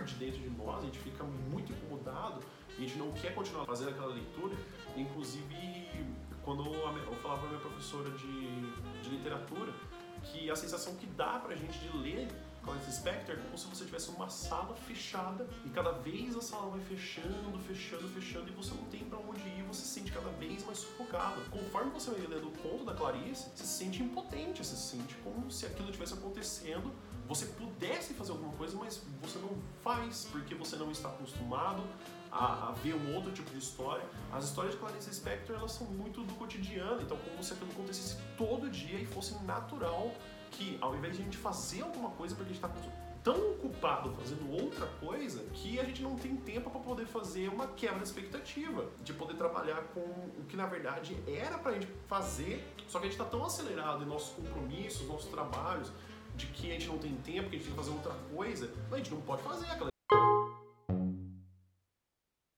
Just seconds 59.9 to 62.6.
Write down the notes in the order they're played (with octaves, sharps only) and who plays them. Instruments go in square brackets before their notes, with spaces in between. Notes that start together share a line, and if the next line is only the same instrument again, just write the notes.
[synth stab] A#2 G#4 C6
F#2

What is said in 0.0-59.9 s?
de dentro de nós, a gente fica muito incomodado e a gente não quer continuar fazendo aquela leitura. Inclusive, quando eu falava para minha professora de, de literatura, que a sensação que dá pra gente de ler Clarice Spector é como se você tivesse uma sala fechada e cada vez a sala vai fechando, fechando, fechando e você não tem para onde ir, você se sente cada vez mais sufocado. Conforme você vai lendo o conto da Clarice, você se sente impotente, você se sente como se aquilo estivesse acontecendo, você pudesse fazer alguma coisa, mas você não faz porque você não está acostumado a, a, ver um outro tipo de história. As histórias de Clarice Spector elas são muito do cotidiano, então como se aquilo acontecesse todo dia e fosse natural que ao invés de a gente fazer alguma coisa porque a gente está tão ocupado fazendo outra coisa que a gente não tem tempo para poder fazer uma quebra de expectativa, de poder trabalhar com o que na verdade era pra gente fazer, só que a gente tá tão acelerado em nossos compromissos, nossos trabalhos, de que a gente não tem tempo, que a gente tem que fazer outra coisa, a gente não pode fazer, aquela